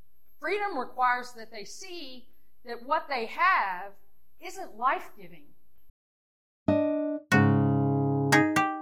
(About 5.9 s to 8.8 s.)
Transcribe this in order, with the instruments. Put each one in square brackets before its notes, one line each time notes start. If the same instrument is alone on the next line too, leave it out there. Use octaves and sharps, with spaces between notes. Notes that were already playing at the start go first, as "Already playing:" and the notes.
[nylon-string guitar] D4 D#5
[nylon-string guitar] G#2 C#3 [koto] F#4
[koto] D#4 G#4
G4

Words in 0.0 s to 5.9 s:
Freedom requires that they see that what they have isn't life giving